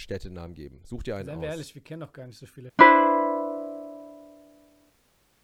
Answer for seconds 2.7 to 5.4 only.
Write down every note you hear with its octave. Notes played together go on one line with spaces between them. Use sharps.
D4 E4 B4 C5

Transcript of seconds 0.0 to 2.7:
Städtenamen geben. Such dir einen Seien aus. wir ehrlich, wir kennen doch gar nicht so viele.